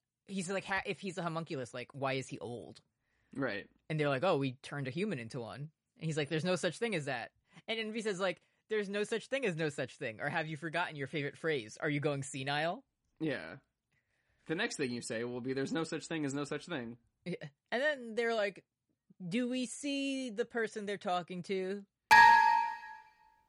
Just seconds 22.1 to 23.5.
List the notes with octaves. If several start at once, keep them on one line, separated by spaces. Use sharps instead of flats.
A5 A#5 G#6 A#6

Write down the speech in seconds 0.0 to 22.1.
he's like ha- if he's a homunculus like why is he old? Right. And they're like, oh, we turned a human into one. And he's like, there's no such thing as that. And Envy says, like, there's no such thing as no such thing. Or have you forgotten your favorite phrase? Are you going senile? Yeah. The next thing you say will be, "There's no such thing as no such thing." Yeah. And then they're like, do we see the person they're talking to?